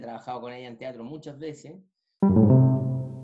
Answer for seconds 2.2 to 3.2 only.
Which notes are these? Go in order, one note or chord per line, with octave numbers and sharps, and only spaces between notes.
G3
F#2
A2
G#2
C3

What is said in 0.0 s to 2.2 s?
he trabajado con ella en teatro muchas veces,